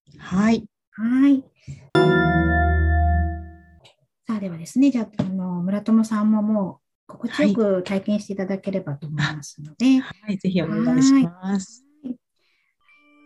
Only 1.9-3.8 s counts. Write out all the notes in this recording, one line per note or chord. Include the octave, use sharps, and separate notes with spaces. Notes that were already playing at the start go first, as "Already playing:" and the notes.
D#2 E3 F#3 E4 F5 A6